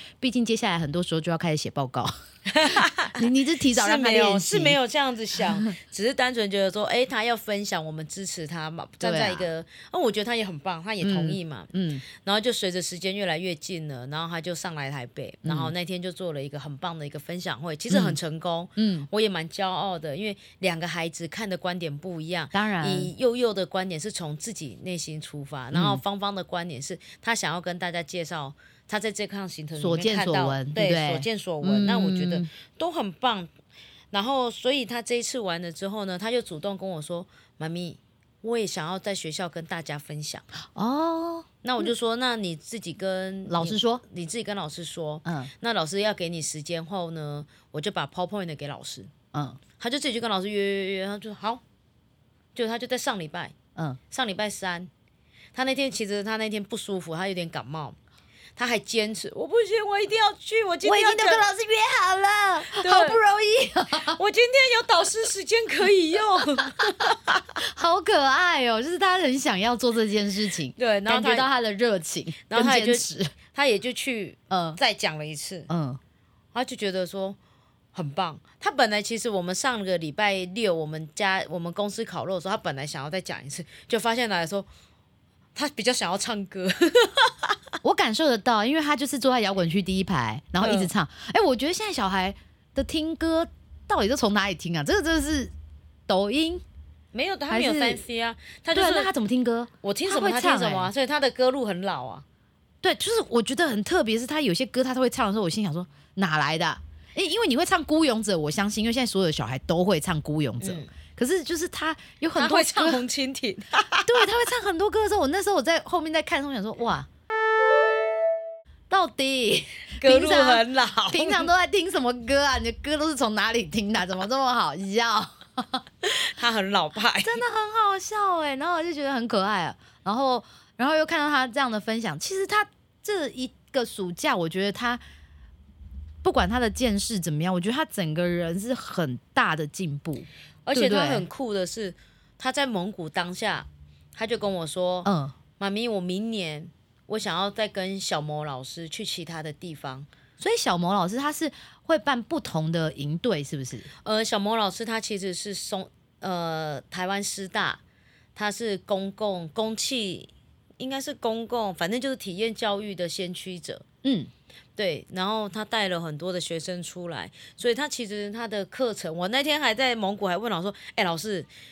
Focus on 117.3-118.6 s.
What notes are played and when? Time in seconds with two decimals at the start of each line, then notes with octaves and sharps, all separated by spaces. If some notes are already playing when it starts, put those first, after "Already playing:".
Already playing: A4
117.59 C5
117.70 D5
117.83 E5